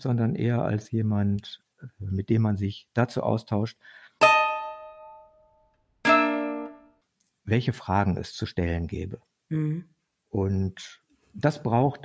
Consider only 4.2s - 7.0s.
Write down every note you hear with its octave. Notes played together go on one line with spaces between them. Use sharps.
D#5 A5
A#3 D4 E5